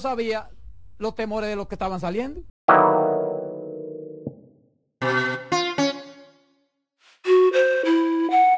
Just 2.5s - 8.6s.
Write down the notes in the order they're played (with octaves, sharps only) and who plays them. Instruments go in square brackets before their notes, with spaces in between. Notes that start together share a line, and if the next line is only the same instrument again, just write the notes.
[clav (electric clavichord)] D3 D#3 F#3 A#3 B3 E4
[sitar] B2
F4
C#4
[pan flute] F#4
C5
E4
F#5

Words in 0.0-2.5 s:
sabía los temores de los que estaban saliendo.